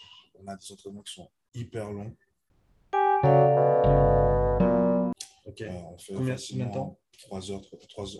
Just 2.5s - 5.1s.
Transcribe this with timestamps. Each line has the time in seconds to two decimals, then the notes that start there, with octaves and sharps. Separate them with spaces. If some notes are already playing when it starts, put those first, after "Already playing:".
2.93 G4 G#5
3.23 C#3 F#3 A4 D5 F5
3.56 B2
3.84 G1 C#3
4.60 A#2 F#3 B3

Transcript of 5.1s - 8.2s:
Ok. on fait combien, combien de temps 3 heures, 3,